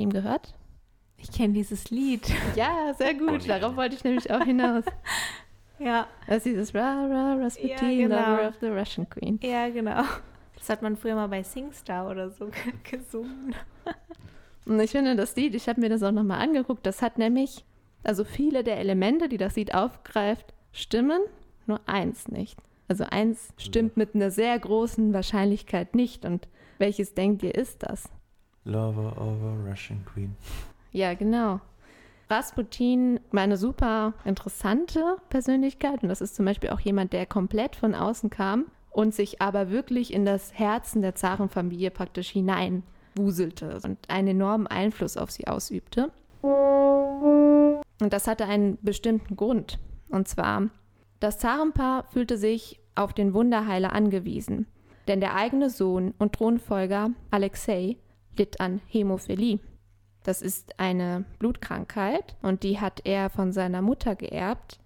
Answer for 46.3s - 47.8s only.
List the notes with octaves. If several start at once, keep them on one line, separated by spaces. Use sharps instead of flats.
C#4
D4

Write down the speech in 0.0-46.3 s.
ihm gehört? Ich kenne dieses Lied. Ja, sehr gut. Darauf wollte ich nämlich auch hinaus. ja. Das ist dieses Ra, Ra, Rasputin, ja, genau. Lover of the Russian Queen. Ja, genau. Das hat man früher mal bei Singstar oder so gesungen. Und ich finde das Lied, ich habe mir das auch nochmal angeguckt, das hat nämlich also viele der Elemente, die das Lied aufgreift, stimmen, nur eins nicht. Also eins stimmt mit einer sehr großen Wahrscheinlichkeit nicht. Und welches denkt ihr ist das? Lover of a Russian Queen. Ja, genau. Rasputin war eine super interessante Persönlichkeit und das ist zum Beispiel auch jemand, der komplett von außen kam und sich aber wirklich in das Herzen der Zarenfamilie praktisch hineinwuselte und einen enormen Einfluss auf sie ausübte.